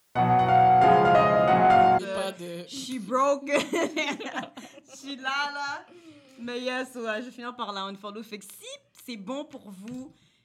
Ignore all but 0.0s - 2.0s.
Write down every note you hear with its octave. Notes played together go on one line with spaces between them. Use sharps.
B2 F#3 F#5
F#5
F5
C#3 F3 G#3 F5
F5
D#5
A#2 F#3 F#5
F5